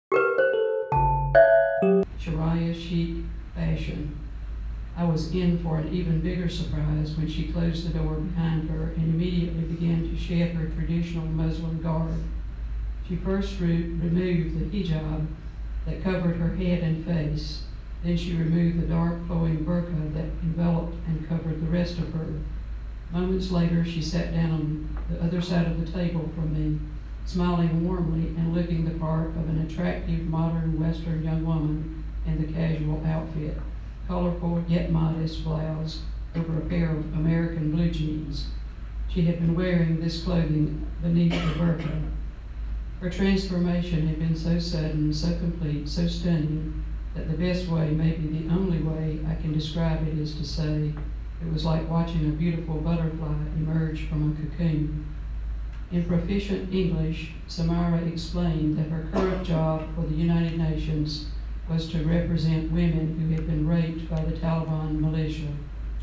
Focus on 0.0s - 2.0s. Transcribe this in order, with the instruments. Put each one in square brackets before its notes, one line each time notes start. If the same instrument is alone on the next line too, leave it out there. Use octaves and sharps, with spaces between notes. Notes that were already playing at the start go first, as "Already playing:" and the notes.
[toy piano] G4 A#4 B4
C5
[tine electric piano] A4
[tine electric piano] G1 C#3 [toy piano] A5
[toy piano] C#5 E5 [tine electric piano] F5 F#6 G#6
[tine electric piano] F#3 G4